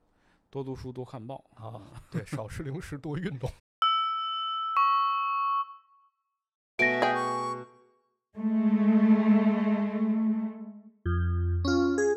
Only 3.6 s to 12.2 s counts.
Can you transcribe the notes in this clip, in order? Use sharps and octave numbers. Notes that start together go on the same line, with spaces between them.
E6
C#6
B2 A3 E5 G#5 A#6 D7
G#4 G5
C#6
G#3 A3
F2
C#4 F4
G#4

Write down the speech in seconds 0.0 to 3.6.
多读书，多看报。啊，对，少吃零食，多运动。